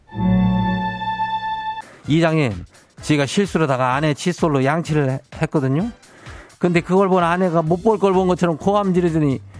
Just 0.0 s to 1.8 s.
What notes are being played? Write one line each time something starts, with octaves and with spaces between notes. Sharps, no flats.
A#1 A2 F#3 A5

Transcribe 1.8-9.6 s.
이장님 지가 실수로다가 아내 칫솔로 양치를 했거든요. 근데 그걸 본 아내가 못 볼 걸 본 것처럼 고함 지르더니